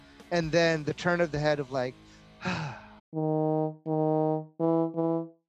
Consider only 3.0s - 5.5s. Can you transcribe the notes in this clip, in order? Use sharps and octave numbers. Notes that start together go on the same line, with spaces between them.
D#3
D#3
E3
E3